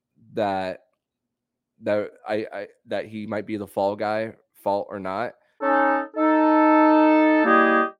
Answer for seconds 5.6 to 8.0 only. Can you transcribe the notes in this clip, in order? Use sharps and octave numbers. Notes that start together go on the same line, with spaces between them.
C#4 D#4 A4
D#4 A4
G3 A#3 E4 G4 G#4 D#5